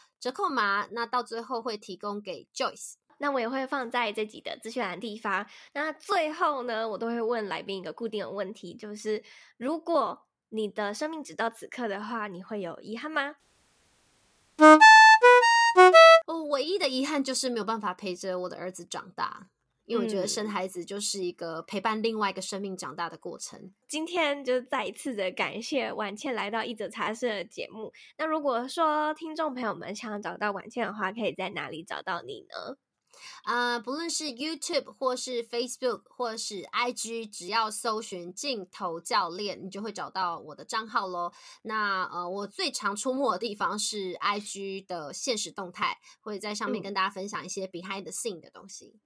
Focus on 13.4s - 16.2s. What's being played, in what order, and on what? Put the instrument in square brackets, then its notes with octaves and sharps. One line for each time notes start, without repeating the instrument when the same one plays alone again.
[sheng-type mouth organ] D#4
A5
B4
A#5
F#4
E5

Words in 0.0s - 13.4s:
折扣码，那到最后会提供给 Joyce。那我也会放在这集的资讯栏地方。那最后呢，我都会问来宾一个固定的问题，就是如果你的生命只到此刻的话，你会有遗憾吗？